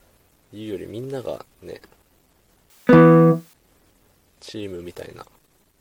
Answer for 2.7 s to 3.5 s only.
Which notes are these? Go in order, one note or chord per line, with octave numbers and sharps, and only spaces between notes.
E3 B3